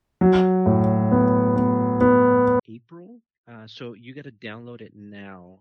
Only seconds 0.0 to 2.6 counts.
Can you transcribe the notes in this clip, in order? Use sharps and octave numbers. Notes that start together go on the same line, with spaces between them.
F#3
A2
B3
B3
B3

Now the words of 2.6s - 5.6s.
April. Uh, so you got to download it now.